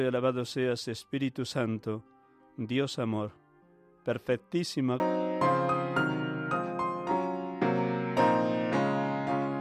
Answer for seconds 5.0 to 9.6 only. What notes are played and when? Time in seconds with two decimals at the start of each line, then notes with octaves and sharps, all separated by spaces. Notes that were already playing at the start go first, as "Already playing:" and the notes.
Already playing: F#3 C4 D#4 A#5
5.41 C#3 F3 C4 F4 C6
5.69 D#6
5.96 C3 D#3 F#3 F6
6.51 F3 G#3 C4 F4 D#6
6.79 C6
7.06 F#3 C#4 F4 A#5
7.61 C3 F#3 A#3
8.17 A#2 F3 C4 D#4 A#5
8.71 C#3 G#3 C#4 F4
9.27 C#3 G#3 C#4 F4 F5